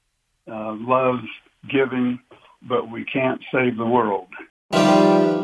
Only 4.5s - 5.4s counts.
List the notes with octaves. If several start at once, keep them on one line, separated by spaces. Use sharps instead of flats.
D#3 F3 G3 F4 G4 B4 E5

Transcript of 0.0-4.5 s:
uh, love, giving, but we can't save the world.